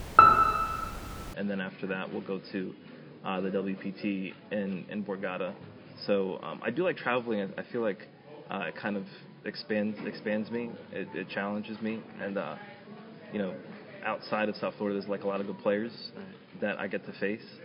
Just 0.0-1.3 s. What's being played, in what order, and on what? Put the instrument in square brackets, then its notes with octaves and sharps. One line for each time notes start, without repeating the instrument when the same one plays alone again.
[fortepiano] E6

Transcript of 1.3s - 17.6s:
And then after that, we'll go to uh, the WPT in in Borgata. So um, I do like traveling. I, I feel like uh, it kind of expands expands me. It, it challenges me, and uh, you know, outside of South Florida, there's like a lot of good players that I get to face